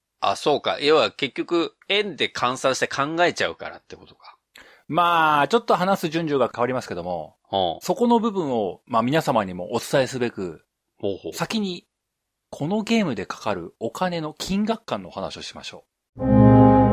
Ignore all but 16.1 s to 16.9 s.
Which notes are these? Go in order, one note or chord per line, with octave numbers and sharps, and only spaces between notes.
C2 A#2 G#3 C4